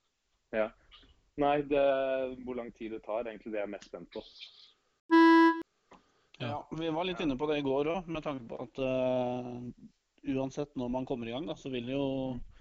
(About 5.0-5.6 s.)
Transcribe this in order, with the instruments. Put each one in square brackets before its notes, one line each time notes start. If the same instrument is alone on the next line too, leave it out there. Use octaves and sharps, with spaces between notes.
[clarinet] E4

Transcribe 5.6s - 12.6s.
Ja, Vi var litt inne på det i går òg, med tanke på at uh, uansett når man kommer i gang, da, så vil jo,